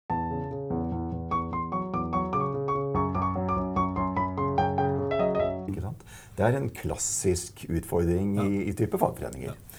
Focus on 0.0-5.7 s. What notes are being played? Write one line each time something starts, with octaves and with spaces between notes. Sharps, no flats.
E2 A5
C#3
C#3
E2
E2
E2
E2 C#6
E2 C6
F#3 C#6
E2 D6
F#3 C#6
C#3 D6
C#6
C#3
C#6
C#3
F#2 C#6
F#2 D6
C#6
F#3
D6
F#2
F#2 C#6
F#2 C6
F#2 B5
C#3 C6
F#2 G5
C#3 G5
C#3
E5
F#3 D#5
D#5
F#2 E5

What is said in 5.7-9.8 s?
ikke sant? Det er en klassisk utfordring i, i type fagforeninger.